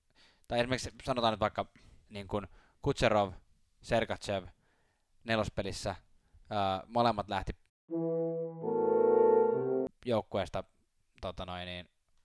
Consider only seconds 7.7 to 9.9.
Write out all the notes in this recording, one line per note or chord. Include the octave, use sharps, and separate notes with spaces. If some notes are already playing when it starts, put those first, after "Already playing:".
E3
A2 A3 B3 F#4 A4 A#4
C3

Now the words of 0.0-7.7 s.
tai esimerkiksi sanotaan nyt vaikka niin kuin Kutserov, Sergachev nelospelissä, ää, molemmat lähti